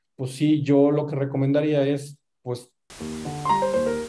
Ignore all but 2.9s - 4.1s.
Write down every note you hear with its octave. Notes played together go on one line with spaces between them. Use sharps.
D#2
D3
C6
G3 A#5
C5
D#2 C5
A#4